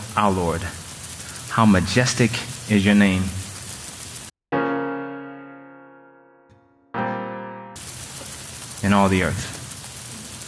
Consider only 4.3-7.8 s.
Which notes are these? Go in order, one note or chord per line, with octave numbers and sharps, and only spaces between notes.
C#3 F3 A#3 C#4
A#2 G3 C4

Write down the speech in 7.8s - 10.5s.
in all the earth.